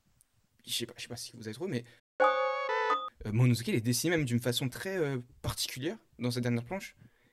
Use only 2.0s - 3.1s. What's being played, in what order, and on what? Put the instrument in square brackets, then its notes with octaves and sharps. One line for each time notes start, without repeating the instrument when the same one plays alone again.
[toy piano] C5 G#5 D#6 [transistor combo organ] C#5
[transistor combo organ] A4 B4
[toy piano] D#6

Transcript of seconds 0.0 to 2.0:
Je sais pas, je sais pas si vous avez trouvé, mais